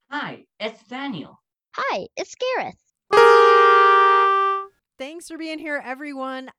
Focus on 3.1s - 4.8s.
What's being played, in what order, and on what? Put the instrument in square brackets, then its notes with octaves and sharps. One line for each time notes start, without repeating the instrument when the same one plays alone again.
[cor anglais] G4 [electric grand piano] G#4 A#4